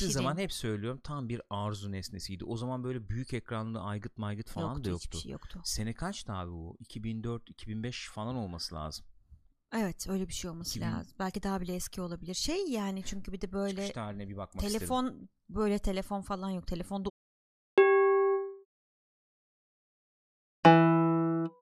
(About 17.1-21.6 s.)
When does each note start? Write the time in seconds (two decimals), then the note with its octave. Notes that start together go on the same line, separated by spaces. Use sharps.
17.78 G4
20.65 E3